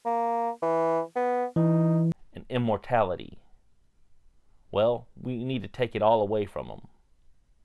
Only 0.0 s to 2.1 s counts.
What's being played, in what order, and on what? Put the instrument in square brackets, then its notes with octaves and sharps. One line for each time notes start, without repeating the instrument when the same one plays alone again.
[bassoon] A#3
E3
B3
[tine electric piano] E3 [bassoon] D#4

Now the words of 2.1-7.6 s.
and immortality. Well, we need to take it all away from them.